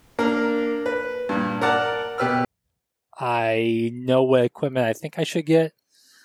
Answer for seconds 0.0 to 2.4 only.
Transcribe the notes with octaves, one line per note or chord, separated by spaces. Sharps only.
A#3 D4 A#4
B4
G2 A#2
A#4 D5 F#5 A5
B2 G4 B4 E6 F6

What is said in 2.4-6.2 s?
I know what equipment I think I should get,